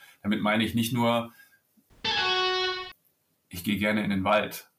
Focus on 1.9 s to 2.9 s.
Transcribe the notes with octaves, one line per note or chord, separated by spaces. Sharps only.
A4
G#5
F#4